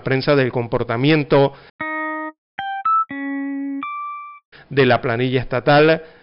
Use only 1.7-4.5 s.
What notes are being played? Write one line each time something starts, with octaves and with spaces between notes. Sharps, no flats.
D#4
G5
E6
C#4
D6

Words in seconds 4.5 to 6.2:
de la planilla estatal